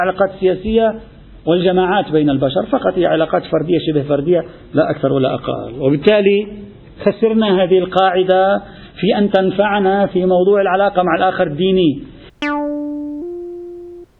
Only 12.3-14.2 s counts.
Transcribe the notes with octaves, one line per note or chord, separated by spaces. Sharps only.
D4
F4